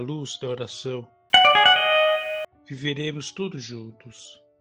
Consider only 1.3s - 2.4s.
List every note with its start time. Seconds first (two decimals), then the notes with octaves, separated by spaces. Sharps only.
1.34 F#5
1.45 D5
1.55 G#4
1.66 F#5
1.76 D#5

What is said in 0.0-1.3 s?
luz da oração.